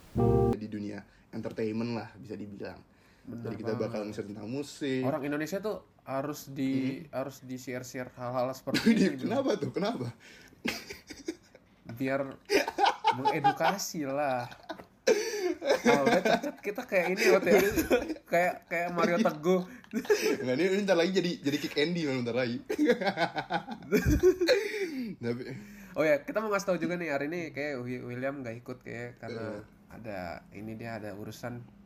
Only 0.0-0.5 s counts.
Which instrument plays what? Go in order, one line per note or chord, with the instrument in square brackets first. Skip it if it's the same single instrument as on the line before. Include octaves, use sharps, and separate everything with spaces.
[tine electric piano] C2 A#2 A#3 G4